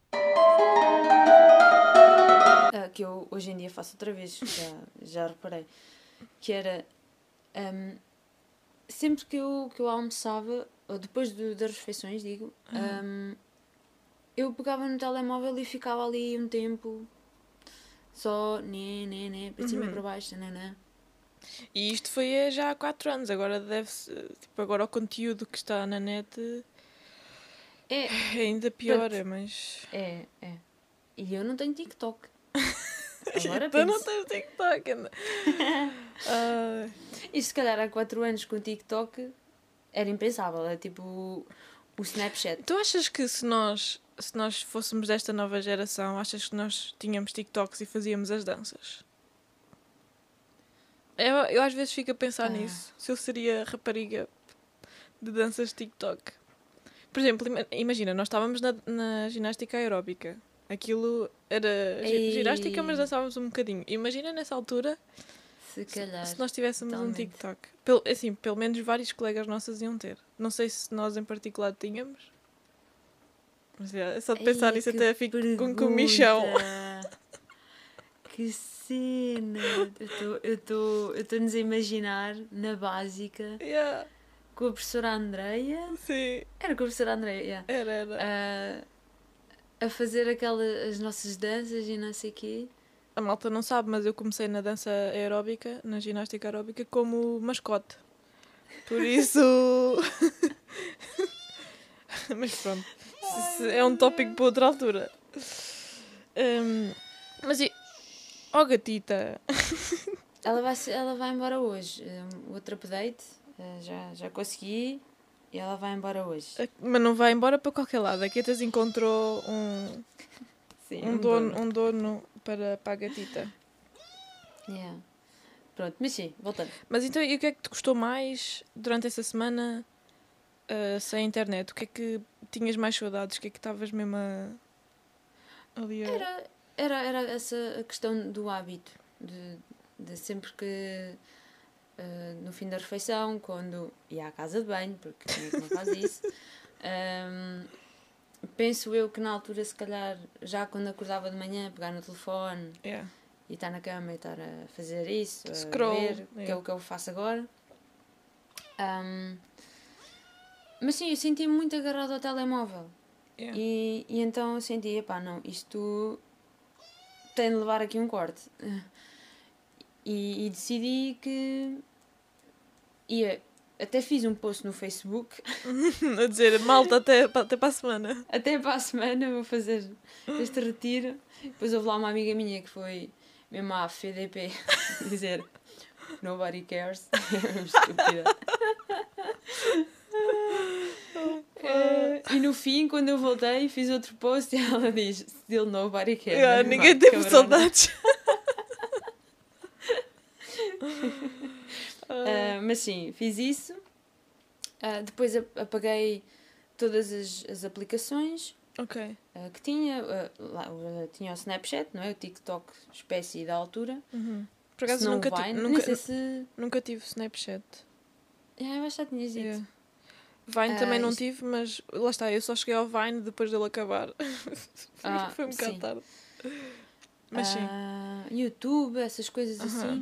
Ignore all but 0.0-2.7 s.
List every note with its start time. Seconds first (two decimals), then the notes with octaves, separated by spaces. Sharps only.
0.13 D5 B5
0.36 E4 C6
0.58 G#4 B5
0.76 A#5
0.81 D#4
1.04 D#4
1.10 G5
1.26 E4 F#5
1.49 D#5
1.60 F5
1.71 D#5
1.94 F#4 E5
2.18 F#4
2.29 E5
2.40 D#5
2.46 F5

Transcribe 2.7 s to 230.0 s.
ah, que eu hoje em dia faço outra vez, já, já reparei. Que era. ahm, sempre que eu, que eu almoçava, ou depois do- das refeições, digo, ahm, eu pegava no telemóvel e ficava ali um tempo só, né, né, né, para cima e Uhum. para baixo, né, né. E isto foi eh, já há 4 anos, agora deve-se. Tipo, agora o conteúdo que está na net É, é ainda pior, é mais. é, é. E eu não tenho TikTok. Agora não penso. tens TikTok ainda. Ah, E se calhar há 4 anos com o TikTok era impensável. É tipo o- Snapchat. tu achas que se nós, se nós fôssemos desta nova geração, achas que nós tínhamos TikToks e fazíamos as danças? Eu, eu às vezes fico a pensar Ah. nisso. Se eu seria rapariga de danças TikTok. Por exemplo, ima- imagina, nós estávamos na, na ginástica aeróbica. Aquilo era Ei. ginástica, mas dançávamos um bocadinho. Imagina nessa altura Se calhar. se nós tivéssemos um totalmente. TikTok. Pelo, assim, pelo menos vários colegas nossos iam ter. Não sei se nós em particular tínhamos. Mas é, é só de pensar Ei, nisso até fico com comichão. Que cena! Eu estou eu estou-nos a imaginar na básica Yeah, com a professora Andreia. sim, Era com a professora Andreia, yeah. era, era. a, a fazer aquela, as nossas danças e não sei o quê. A malta não sabe, mas eu comecei na dança aeróbica, na ginástica aeróbica, como mascote. Por isso. mas pronto. isso é um tópico para outra altura. Hum, mas e. Oh gatita! Ela vai, ela vai embora hoje. Um, outro update, eh, já, já consegui. E ela vai embora hoje. Mas não vai embora para qualquer lado. A Quitas encontrou um, Sim, um, dono, um dono para, para a gatita. Yeah. Pronto, mas sim, voltando. Mas então, e o que é que te custou mais durante essa semana ah, sem internet? O que é que tinhas mais saudades? O que é que estavas mesmo a. ali a. Era, era, era essa a questão do hábito. De, de sempre que eh, no fim da refeição, quando ia à casa de banho, porque quem é que não faz isso, ehm, penso eu que na altura, se calhar, já quando acordava de manhã, pegar no telefone Yeah. e estar na cama e estar a fazer isso, a Scroll, ver, que é yeah. o que eu faço agora. Ahm, mas sim, eu senti-me muito agarrado ao telemóvel. Yeah. E, e então eu senti, epá, não, isto tem de levar aqui um corte. E, e decidi que ia. Até fiz um post no Facebook. a dizer, malta, até, até para a semana. Até para a semana vou fazer este retiro. Depois houve lá uma amiga minha que foi mesmo à FDP dizer Nobody cares. Estúpida. Eh, e no fim, quando eu voltei, fiz outro post e ela diz Still nobody cares. Yeah, Vá, ninguém teve saudades. Ah, mas sim, fiz isso. Ah, depois ap- apaguei todas as, as aplicações ok. ah, que tinha. Ah, lá, tinha o Snapchat, não é? O TikTok, espécie da altura. Uhum. Por acaso nunca, nunca, sei se. nunca tive Snapchat. É, eu acho que já tinhas dito. Yeah. Vine também não isto- tive, mas lá está, eu só cheguei ao Vine depois dele acabar. Ah, Foi um bocado tarde. Mas sim. Ah, YouTube, essas coisas assim.